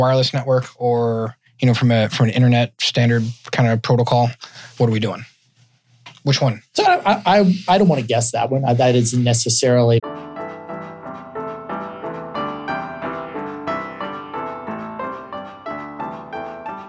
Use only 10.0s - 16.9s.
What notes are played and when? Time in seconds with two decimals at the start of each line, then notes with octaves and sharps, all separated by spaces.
10.03 E2 D3 A3 D5
10.36 G2 E3 A3 E5
10.69 A1 G2 E3 E5
11.03 E2 C3 G3
11.35 E2 C3 A3 A4
11.69 A1 G2 E3 G3
12.02 E2 C3 E3 A3
12.34 D2 D3 G3 D5
12.68 E2 C3 G3 G5
13.02 C2 C3 E3 G3
13.34 G2 D3 A3
13.67 C2 C3 E3 E5
14.01 G2 D3 G3 D5
14.34 E2 C3 E3 A4
14.67 A1 A2 A3 A4
14.99 C2 C3 G3 C5
15.33 G2 G3 D5
15.66 D2 D3 A3 E5
15.99 D2 C3 E3 G3 A5
16.33 E2 E3 A3 G5
16.66 G3 A5